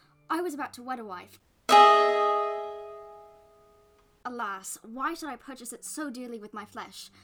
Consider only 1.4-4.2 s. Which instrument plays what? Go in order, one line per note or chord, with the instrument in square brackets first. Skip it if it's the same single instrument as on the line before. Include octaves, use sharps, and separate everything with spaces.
[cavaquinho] G#4 D#5 E5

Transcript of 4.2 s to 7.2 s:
Alas, why should I purchase it so dearly with my flesh?